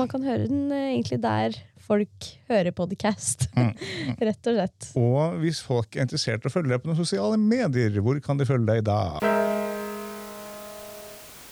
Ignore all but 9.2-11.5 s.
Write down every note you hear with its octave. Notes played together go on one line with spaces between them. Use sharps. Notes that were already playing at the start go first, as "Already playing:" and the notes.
G#3 A#4 E5 G6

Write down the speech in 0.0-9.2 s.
man kan høre den eh, egentlig der folk hører podcast. Mm, Rett og slett. Og hvis folk er interessert i å følge deg på noen sosiale medier, hvor kan de følge deg da?